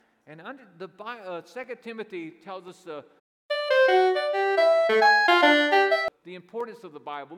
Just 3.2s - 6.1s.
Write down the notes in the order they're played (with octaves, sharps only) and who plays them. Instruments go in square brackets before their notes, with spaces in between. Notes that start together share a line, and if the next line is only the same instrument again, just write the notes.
[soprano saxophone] D5
C5
F#4
D5
G4
E5
A3
G#5
F4
D4
G4
E5